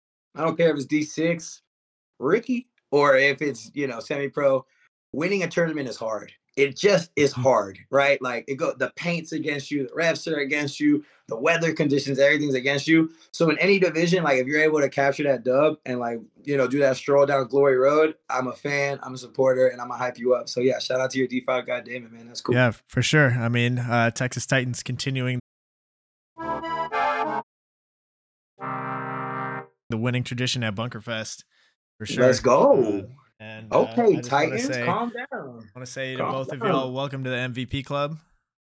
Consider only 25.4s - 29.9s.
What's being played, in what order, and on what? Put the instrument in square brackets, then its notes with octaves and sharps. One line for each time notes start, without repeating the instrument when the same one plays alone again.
[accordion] D2 C3 E4
D#2 E4 B5
C4 A4 D5 F5 G5 G#5
C#3 G#3 A3 D#4
[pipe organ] C3 D#3 G3 C4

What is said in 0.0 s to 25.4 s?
I don't care if it's D six. Ricky, or if it's you know semi-pro winning a tournament is hard it just is mm-hmm. hard right like it go the paint's against you the refs are against you the weather conditions everything's against you so in any division like if you're able to capture that dub and like you know do that stroll down glory road i'm a fan i'm a supporter and i'm gonna hype you up so yeah shout out to your d5 guy damon man that's cool yeah for sure i mean uh texas titans continuing